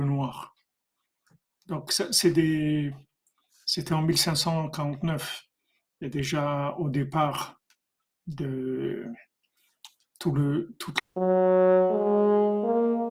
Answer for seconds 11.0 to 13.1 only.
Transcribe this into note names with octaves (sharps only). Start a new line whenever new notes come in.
F#3
G#3
A#3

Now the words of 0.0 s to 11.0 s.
noir. Donc c'était en 1549, et déjà au départ de toute